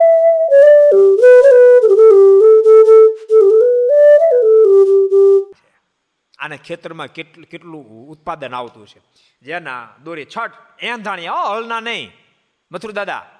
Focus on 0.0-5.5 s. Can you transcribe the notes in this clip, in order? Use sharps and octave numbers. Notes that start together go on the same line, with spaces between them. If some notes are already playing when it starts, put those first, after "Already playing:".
Already playing: E5
C#5
D5
G4
A4
B4
C#5
B4
A4
G4
A4
G4
A4
A4
A4
A4
G4
A4
B4
D5
E5
B4
A4
G4
G4
G4